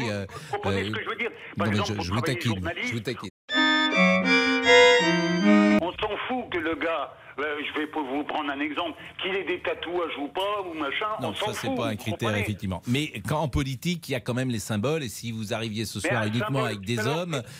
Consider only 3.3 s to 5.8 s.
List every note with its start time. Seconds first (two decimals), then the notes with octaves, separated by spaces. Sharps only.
3.51 C4 D#4 A6
3.91 F#3 C#5 E5 D6
4.22 C4 A#4 D6 F#6 G#6
4.63 B4 F5 A#5 G#6 A#6
5.01 F3 E4 G6
5.39 G#3 D#4 F#5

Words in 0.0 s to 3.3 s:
vous- euh, vous comprenez euh, ce que je veux dire Par non, mais exemple, je, vous taquine, journaliste, je vous taquine.